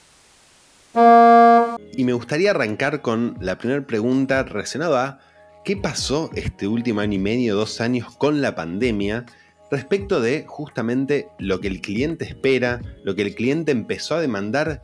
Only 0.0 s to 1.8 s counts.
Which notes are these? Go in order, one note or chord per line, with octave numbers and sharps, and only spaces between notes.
A#3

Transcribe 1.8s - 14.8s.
y me gustaría arrancar con la primera pregunta relacionada a ¿Qué pasó este último año y medio, dos años con la pandemia respecto de justamente lo que el cliente espera, lo que el cliente empezó a demandar